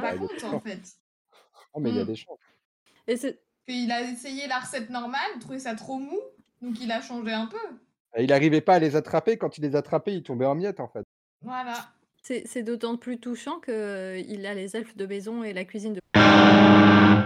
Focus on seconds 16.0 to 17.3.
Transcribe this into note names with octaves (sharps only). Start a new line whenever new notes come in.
G#2 G3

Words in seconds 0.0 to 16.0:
pas compte, en fait. Oh, mais il y a mm. des chances. Et c'est... Il a essayé la recette normale, il trouvait ça trop mou, donc il a changé un peu. Il n'arrivait pas à les attraper. Quand il les attrapait, il tombait en miettes, en fait. Voilà. C'est d'autant plus touchant qu'il euh, a les elfes de maison et la cuisine de